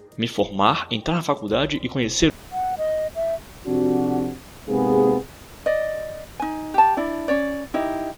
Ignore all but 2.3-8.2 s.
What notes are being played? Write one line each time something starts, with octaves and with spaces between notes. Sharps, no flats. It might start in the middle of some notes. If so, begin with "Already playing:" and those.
F#5
D#5
E5
F2 C3 D4 F#4
G#2 C3 A#3 B3 G#4
D5 D#5
D#4 G#5
G4 A5
D4 E4 D5
C#4 C#5 D5
D#4 E4 G4 D#5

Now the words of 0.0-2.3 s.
Me formar, entrar na faculdade e conhecer